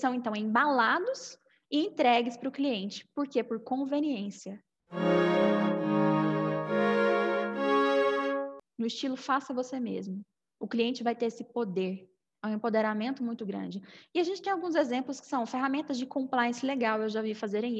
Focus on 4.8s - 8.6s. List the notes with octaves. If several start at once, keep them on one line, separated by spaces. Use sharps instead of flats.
F3 G#3 D#4 C#5
D#3 G#3 D#4 C#5
G#3 F4 A#4 C#5
C#4 G#4 C#5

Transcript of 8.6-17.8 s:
no estilo faça você mesmo. O cliente vai ter esse poder, é um empoderamento muito grande. E a gente tem alguns exemplos que são ferramentas de compliance legal, eu já vi fazerem